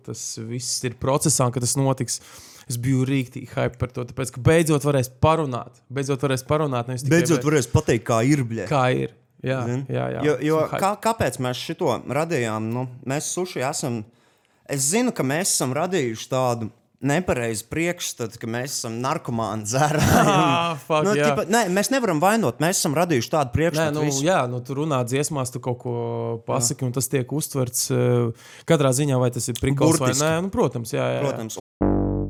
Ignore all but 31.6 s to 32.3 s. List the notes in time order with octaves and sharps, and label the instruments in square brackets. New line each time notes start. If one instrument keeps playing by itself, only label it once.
[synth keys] G1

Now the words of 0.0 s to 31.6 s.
tas viss ir procesā, ka tas notiks. Es biju rīktīgi hype par to, tāpēc, ka beidzot varēs parunāt. Beidzot varēs parunāt. nevis tikai Beidzot, be- varēs pateikt, kā ir bļa. kā ir. Jā, Zini? jā, jā. Jo, jo, kā, kāpēc mēs šo radījām? Nu, mēs suši esam. Es zinu, ka mēs esam radījuši tādu nepareizu priekšstatu, ka mēs esam narkomāni dzērāji. Ah, nu, jā. tipa, nē, mēs nevaram vainot. Mēs esam radījuši tādu Nē, priekšstatu. nu, visu. jā, nu, tu runā dziesmās, tu kaut ko pasaki, un tas tiek uztverts uh, katrā ziņā, vai tas ir prikals vai nē. Nu, protams, jā, jā, jā. Protams,